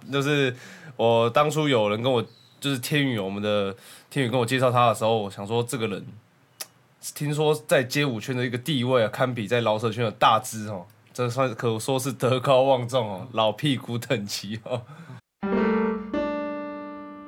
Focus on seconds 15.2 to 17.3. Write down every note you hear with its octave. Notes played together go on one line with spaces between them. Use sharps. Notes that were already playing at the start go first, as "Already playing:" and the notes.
G3
A#3
A3
D4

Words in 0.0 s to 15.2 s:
就是我当初有人跟我，就是天宇，我们的天宇跟我介绍他的时候，我想说这个人，听说在街舞圈的一个地位啊，堪比在饶舌圈的大只哦，这算可说是德高望重哦，老屁股等级哦，